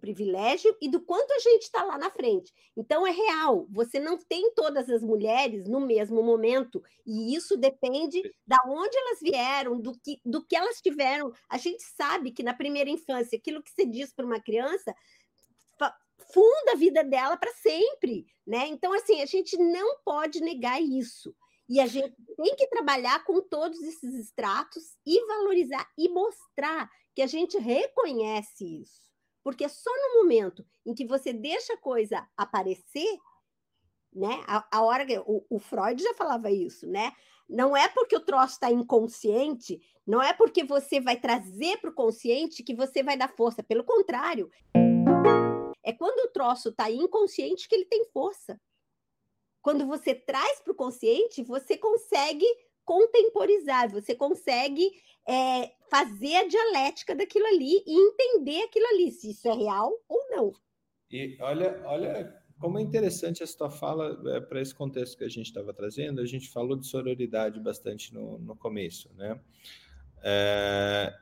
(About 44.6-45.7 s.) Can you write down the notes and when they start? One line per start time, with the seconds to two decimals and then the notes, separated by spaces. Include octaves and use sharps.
44.75 A#2 F3
45.07 C#4 F4
45.25 G#4 A#4 C#6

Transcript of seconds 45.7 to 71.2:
é quando o troço está inconsciente que ele tem força. Quando você traz para o consciente, você consegue contemporizar, você consegue é, fazer a dialética daquilo ali e entender aquilo ali, se isso é real ou não. E olha, olha como é interessante essa tua fala é, para esse contexto que a gente estava trazendo. A gente falou de sororidade bastante no, no começo, né? É,